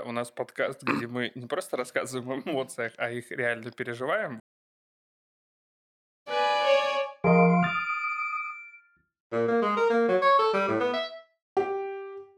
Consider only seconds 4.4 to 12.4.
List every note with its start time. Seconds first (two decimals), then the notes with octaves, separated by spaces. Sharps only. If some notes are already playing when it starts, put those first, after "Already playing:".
6.29 B4 D5 G#5
6.65 C#5
7.24 F3 G#4 A#4 D#5 F5 C6 D7
7.63 D#6 F6 A6
9.32 A#2
9.48 A#3
9.62 G#3
9.77 A#4
9.90 A#3
10.08 F#3
10.22 C#5
10.39 A4
10.53 G3
10.68 A2
10.80 B3
10.93 E5
11.57 G4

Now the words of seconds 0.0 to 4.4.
у нас подкаст, где мы не просто рассказываем о эмоциях, а их реально переживаем,